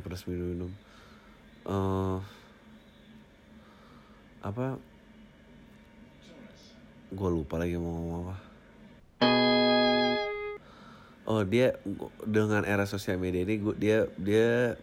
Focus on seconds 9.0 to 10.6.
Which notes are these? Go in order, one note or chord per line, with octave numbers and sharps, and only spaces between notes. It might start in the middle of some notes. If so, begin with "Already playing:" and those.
B2 G#4 D#5 G#5